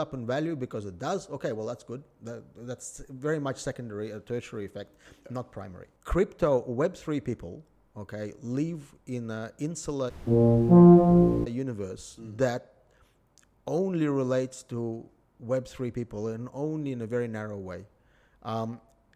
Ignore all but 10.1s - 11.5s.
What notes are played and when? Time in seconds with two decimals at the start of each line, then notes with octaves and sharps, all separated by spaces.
10.27 A#2
10.70 F3
11.09 A#1